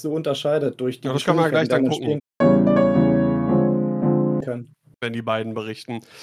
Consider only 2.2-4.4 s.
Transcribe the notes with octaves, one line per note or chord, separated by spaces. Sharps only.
E2 C#3 E3 G3 C#5
D5
C#5
E2 C#3 E3 G3
D3 F3 G#3 C4
D3 F3 G#3 C4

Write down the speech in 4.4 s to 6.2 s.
Können wenn die beiden berichten.